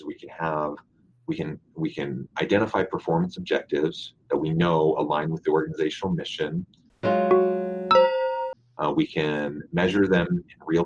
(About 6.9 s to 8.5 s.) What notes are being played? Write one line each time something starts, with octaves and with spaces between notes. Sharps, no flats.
F#3 G#3 F4
F#4
C5 A#5 E6